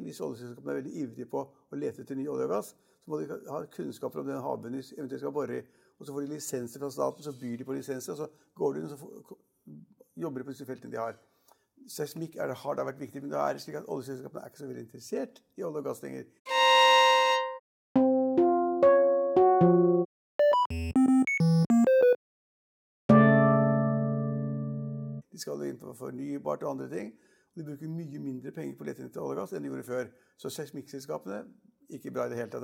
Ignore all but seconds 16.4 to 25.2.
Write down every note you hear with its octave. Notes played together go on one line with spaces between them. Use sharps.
C5 A#5
C4
F4
C#5
F#4
F3
D5
B5
E2
C4
C4
C#7
E3
A#3
C5
B4
C#3 A3 D5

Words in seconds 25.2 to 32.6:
De skal inn på fornybart og andre ting. Og De bruker mye mindre penger på leting etter olje og gass enn de gjorde før. Så seismikkselskapene ikke bra i det hele tatt.